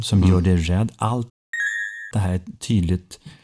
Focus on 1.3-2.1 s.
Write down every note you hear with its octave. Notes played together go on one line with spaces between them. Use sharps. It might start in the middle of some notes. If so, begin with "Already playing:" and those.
A#6
G#6
A6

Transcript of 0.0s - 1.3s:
som Mm. gör dig rädd. Allt